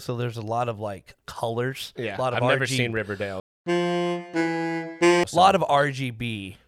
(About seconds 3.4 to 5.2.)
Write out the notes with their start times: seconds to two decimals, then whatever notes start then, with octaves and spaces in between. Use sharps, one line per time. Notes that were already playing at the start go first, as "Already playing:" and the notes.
3.68 F3
4.35 E3
5.02 F3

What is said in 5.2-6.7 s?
A So. lot of RGB.